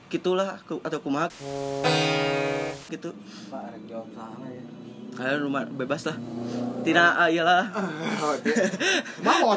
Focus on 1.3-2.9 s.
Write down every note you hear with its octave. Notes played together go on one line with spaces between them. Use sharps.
C#3
D#3 B3